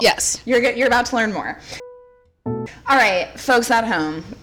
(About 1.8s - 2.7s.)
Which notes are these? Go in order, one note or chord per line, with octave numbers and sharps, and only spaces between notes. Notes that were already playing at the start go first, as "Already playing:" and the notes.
Already playing: B4
B2 A3 A4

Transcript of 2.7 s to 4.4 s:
All right, folks at home,